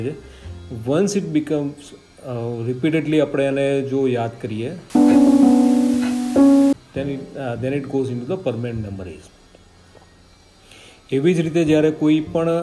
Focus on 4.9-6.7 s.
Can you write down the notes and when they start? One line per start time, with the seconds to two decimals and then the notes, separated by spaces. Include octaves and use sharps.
4.95 B3 D4
5.11 C#4
5.27 C#4
5.43 B3
6.36 C#4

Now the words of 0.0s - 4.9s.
છે. વન્સ ઇટ બીકમ્સ રિપીટેડલી આપણે એને જો યાદ કરીએ